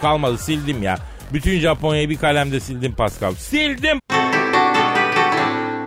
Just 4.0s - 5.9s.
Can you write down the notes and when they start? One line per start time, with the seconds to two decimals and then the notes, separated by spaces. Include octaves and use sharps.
4.10 B2 A3 C4 F#4 A4
4.32 E4 G4
4.53 D4 F#4
4.74 B2 G3 B3 F#4 A4
4.95 G4 B4
5.12 F#4 G4 A4
5.32 E4
5.37 A2 G3 C4 D4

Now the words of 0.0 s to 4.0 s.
kalmadı sildim ya. Bütün Japonya'yı bir kalemde sildim Pascal. Sildim